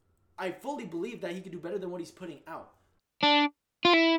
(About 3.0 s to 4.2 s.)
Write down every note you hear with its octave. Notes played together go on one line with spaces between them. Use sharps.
D4
F4
E4